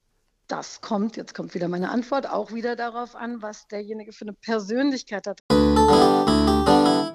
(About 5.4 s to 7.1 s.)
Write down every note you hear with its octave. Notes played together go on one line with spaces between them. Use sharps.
D2 B4
A4
D3 G3 B3 E4
G4
D2 E4
G4
D3 G3 B3 D4
E4